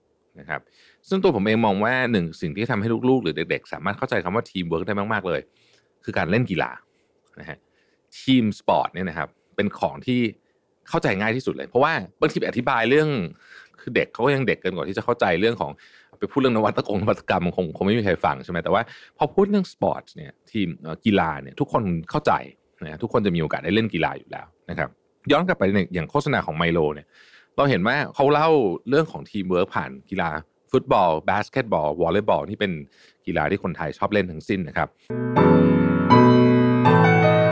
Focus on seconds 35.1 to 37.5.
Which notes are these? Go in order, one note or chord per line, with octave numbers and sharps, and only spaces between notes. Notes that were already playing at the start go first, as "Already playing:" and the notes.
Already playing: B2 A3
F#2 E3 G#3 B3 A5
B2 A3 B5
A2 E3 A3 A5
F#5
D#5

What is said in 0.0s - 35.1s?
นะครับซึ่งตัวผมเองมองว่าหนึ่งสิ่งที่ทำให้ลูกๆ หรือเด็กๆ สามารถเข้าใจคำว่าทีมเวิร์กได้มากๆเลยคือการเล่นกีฬานะฮะ team sport เนี่ยนะครับเป็นของที่ เข้าใจง่ายที่สุดเลย เพราะว่าบางทีอธิบายเรื่องคือเด็กเขาก็ยังเด็กเกินกว่าที่จะเข้าใจเรื่องของไปพูดเรื่องนวัตกรรมนวัตกรรมคงคงไม่มีใครฟังใช่ไหมแต่ว่าพอพูดเรื่องสปอร์ตเนี่ยทีมกีฬาเนี่ยทุกคนเข้าใจนะทุกคนจะมีโอกาสได้เล่นกีฬาอยู่แล้วนะครับย้อนกลับไปอย่างโฆษณาของไมโลเนี่ยเราเห็นว่าเขาเล่าเรื่องของทีมเวิร์กผ่านกีฬาฟุตบอลบาสเกตบอลวอลเลย์บอลที่เป็นกีฬาที่คนไทยชอบเล่นทั้งสิ้นนะครับ